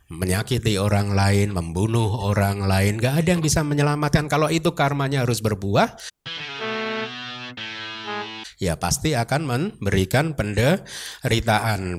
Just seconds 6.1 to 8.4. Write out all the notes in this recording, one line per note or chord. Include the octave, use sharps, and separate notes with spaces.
E3
D3
C#3
B2 A3
A2
G#3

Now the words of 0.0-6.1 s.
menyakiti orang lain, membunuh orang lain, gak ada yang bisa menyelamatkan. Kalau itu karmanya harus berbuah,